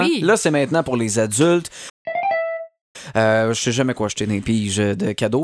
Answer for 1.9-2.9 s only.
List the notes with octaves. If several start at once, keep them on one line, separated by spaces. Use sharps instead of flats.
E5
F5
G5
E5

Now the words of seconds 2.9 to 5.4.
Euh, je sais jamais quoi acheter des piges de cadeaux.